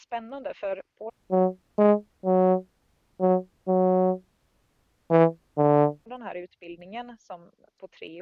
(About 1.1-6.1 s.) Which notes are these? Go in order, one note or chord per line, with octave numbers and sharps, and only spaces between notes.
F#3
G#3
F#3
F#3
F#3
E3
D3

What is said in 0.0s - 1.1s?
spännande för på